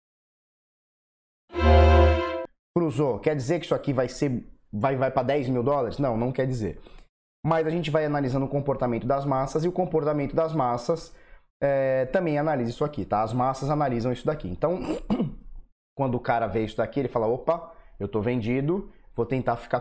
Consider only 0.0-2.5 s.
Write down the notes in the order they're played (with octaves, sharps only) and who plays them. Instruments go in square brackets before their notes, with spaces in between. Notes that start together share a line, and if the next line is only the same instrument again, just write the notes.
[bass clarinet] D#2 [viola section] E4 F4 C5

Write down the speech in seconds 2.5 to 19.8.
Cruzou, quer dizer que isso aqui vai ser. Vai, vai para 10 mil dólares? Não, não quer dizer. Mas a gente vai analisando o comportamento das massas e o comportamento das massas é, também analisa isso aqui, tá? As massas analisam isso daqui. Então, quando o cara vê isso daqui, ele fala: opa, eu estou vendido, vou tentar ficar